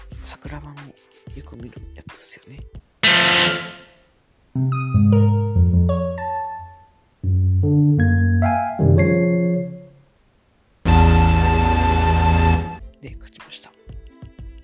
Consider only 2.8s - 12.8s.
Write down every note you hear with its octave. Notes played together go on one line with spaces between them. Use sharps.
F3 A3
C3
D#6
G#2
A#4
F2
F2
C#5
A5
F#2
D3
F#2 A#3 G#6
E5 F5 G5 G#5
F#2 C3 D#3 G3
C#3 F3 C#5 C7
A1 E2 A5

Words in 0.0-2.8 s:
桜庭のよく見るやつですよね。